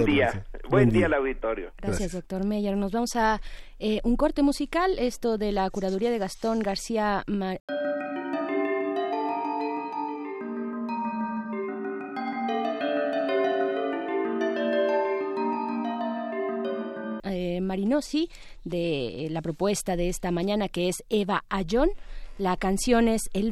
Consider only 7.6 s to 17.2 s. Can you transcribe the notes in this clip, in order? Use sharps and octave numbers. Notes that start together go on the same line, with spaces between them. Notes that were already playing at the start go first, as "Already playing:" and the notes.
C#4 D5
C#4
C#4
F4
D4 E5
G4
G4
D4
D4 F5
A4 A5
D4 A#5
D4 A5
A4 A#5
D4
D4 A5
A4
G4
A#3
A#3
A#3
A3 A#5
A3
A3
A3
G4
C#4
C#4
C#4
A#3 G5
A#3 G5
A4 F5
D4 E5
C#4 D5
C#4
C#4 E5
G4 C#5
C#4 F5
C#4
A4
E4
G4
A#3
E4 E5
A#3 D5
G4 D5
G4 A5
G4
D4
A#3 A#5
D4 A5
A#3 A#5
A#3 F5
A#3 E5
D4
G4
A#3
A3 C#5
E4
A3